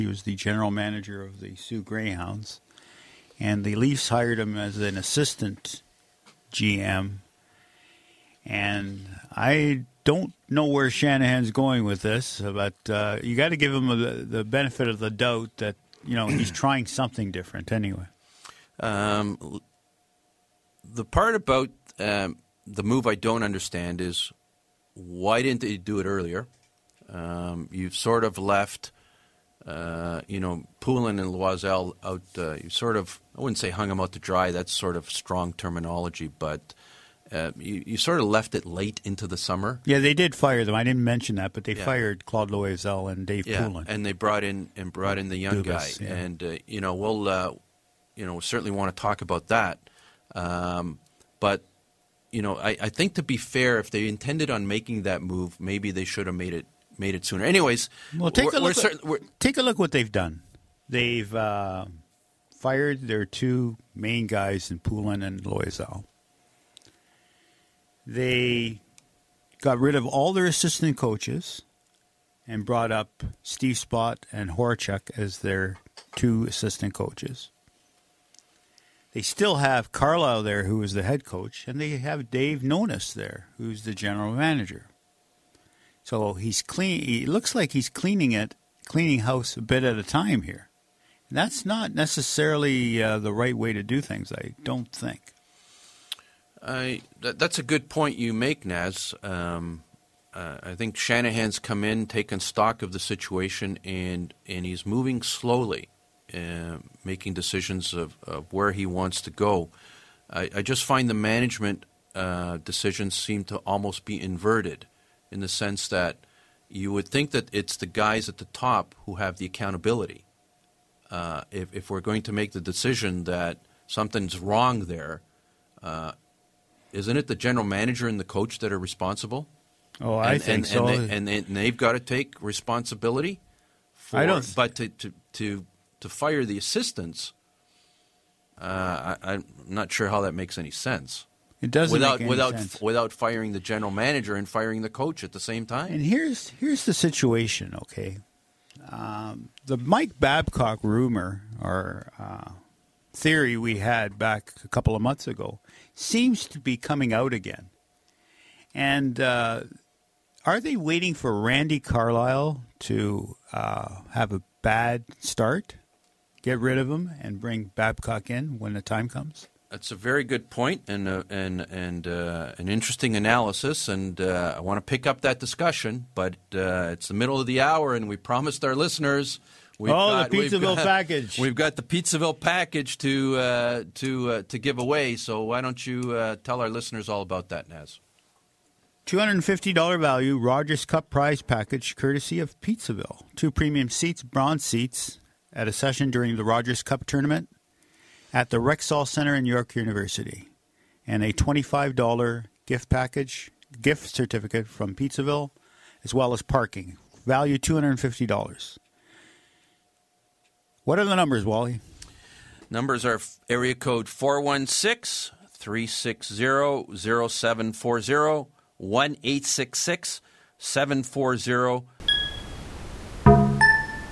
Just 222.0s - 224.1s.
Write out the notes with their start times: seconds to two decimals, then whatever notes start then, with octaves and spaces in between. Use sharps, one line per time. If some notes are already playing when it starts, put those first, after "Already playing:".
222.08 G#6
223.26 C#2
223.61 A5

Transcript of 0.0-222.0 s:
he was the general manager of the Sault Greyhounds. And the Leafs hired him as an assistant GM. And I don't know where Shanahan's going with this, but uh, you got to give him the, the, benefit of the doubt that you know he's trying something different anyway. Um, the part about um, the move I don't understand is why didn't they do it earlier? Um, you've sort of left, uh, you know, Poulin and Loiselle out. Uh, you sort of I wouldn't say hung them out to dry. That's sort of strong terminology, but uh, you, you, sort of left it late into the summer. Yeah, they did fire them. I didn't mention that, but they yeah. fired Claude Loiselle and Dave yeah, Poulin. and they brought in and brought in the young Dubas, guy. Yeah. And uh, you know, we'll uh, you know certainly want to talk about that. Um, but you know, I, I think to be fair, if they intended on making that move, maybe they should have made it made it sooner. Anyways, well, take a look. At, take a look what they've done. They've uh, fired their two main guys in Poulin and Loiselle. They got rid of all their assistant coaches and brought up Steve Spott and Horachek as their two assistant coaches. They still have Carlyle there, who is the head coach, and they have Dave Nonis there, who's the general manager. So he's clean. He looks like he's cleaning it, cleaning house a bit at a time here. That's not necessarily uh, the right way to do things, I don't think. I, that, that's a good point you make, Naz. Um, uh, I think Shanahan's come in, taken stock of the situation, and, and he's moving slowly, uh, making decisions of, of where he wants to go. I, I just find the management uh, decisions seem to almost be inverted in the sense that you would think that it's the guys at the top who have the accountability uh, if, if we're going to make the decision that something's wrong there, uh, isn't it the general manager and the coach that are responsible? Oh, I and, think and, so. And, they, and, they've got to take responsibility. For, I don't. But to, to, to, to fire the assistants, uh, I, am not sure how that makes any sense. It doesn't without without sense. without firing the general manager and firing the coach at the same time. And here's here's the situation. Okay, um, the Mike Babcock rumor or uh, theory we had back a couple of months ago seems to be coming out again. And uh, are they waiting for Randy Carlyle to uh, have a bad start, get rid of him, and bring Babcock in when the time comes? That's a very good point and uh, and and uh, an interesting analysis, and uh, I want to pick up that discussion. But uh, it's the middle of the hour, and we promised our listeners. We've oh, got, the Pizzaville got, package. We've got the Pizzaville package to uh, to uh, to give away. So why don't you tell our listeners all about that, Naz? $250 value Rogers Cup prize package courtesy of Pizzaville. Two premium seats, bronze seats, at a session during the Rogers Cup tournament at the Rexall Center in York University, and a $25 gift package, gift certificate from Pizzaville, as well as parking, value $250. What are the numbers, Wally? Numbers are area code 416 360 0740 1 740